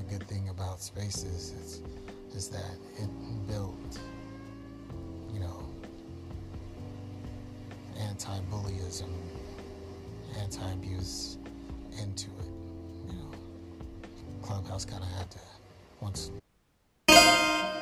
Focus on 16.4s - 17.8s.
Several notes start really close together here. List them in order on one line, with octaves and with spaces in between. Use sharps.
D#4 C5 F5